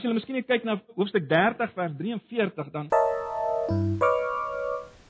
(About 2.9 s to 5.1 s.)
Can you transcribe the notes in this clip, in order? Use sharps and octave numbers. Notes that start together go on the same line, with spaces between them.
A#4 C#5 D#5 E5 A5
G2 E4
B4 C#5 D#5 C#6 D6 F6